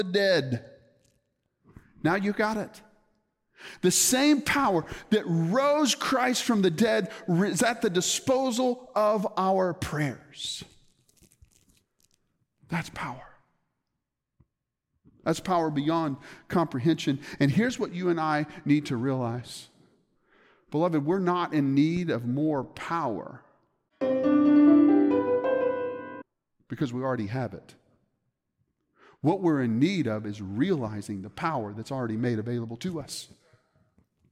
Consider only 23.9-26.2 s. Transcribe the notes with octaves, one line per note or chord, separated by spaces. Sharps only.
C4
D4
D4
D4
E4
G4
B4
B4
C5
B4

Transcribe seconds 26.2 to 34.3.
because we already have it. What we're in need of is realizing the power that's already made available to us.